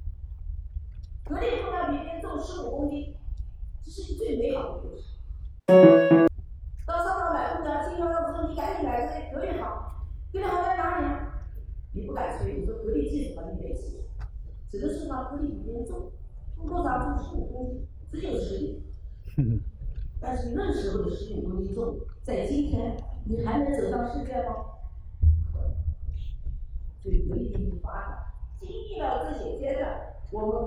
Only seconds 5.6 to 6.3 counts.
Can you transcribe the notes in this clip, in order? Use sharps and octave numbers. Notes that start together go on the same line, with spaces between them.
F#3 C#5
E3
E3